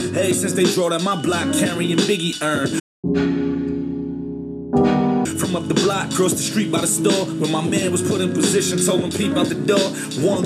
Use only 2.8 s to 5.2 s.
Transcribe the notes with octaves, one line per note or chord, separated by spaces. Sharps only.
E2 C#3 F3
D#3 G3 B3